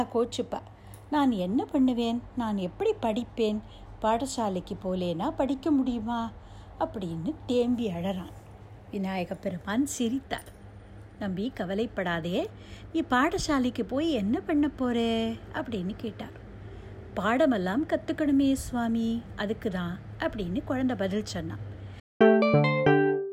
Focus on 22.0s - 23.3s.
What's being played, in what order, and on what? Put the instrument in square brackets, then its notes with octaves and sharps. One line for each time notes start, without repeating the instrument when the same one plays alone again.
[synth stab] A3 [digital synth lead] G4
[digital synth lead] D5
[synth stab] D3
[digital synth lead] C5
[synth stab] D3 [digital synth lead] G4